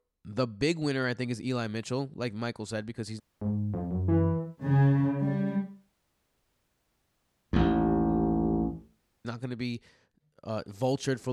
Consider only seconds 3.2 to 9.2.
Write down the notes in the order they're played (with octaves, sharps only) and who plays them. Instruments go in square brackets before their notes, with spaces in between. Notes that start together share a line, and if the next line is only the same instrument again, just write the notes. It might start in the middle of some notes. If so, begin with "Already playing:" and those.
[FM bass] G#2
F2
F#2
[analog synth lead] E3
[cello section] C#3
G3
[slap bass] A1 D#2